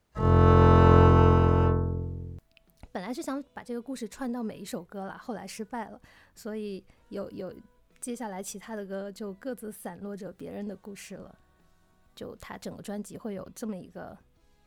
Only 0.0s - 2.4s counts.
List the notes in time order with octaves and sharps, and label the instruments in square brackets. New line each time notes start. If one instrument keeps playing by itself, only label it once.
[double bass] F1 A3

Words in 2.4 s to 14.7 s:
本来是想把这个故事串到每一首歌了，后来失败了，所以有有接下来其他的歌就各自散落着别人的故事了，就他整个专辑会有这么一个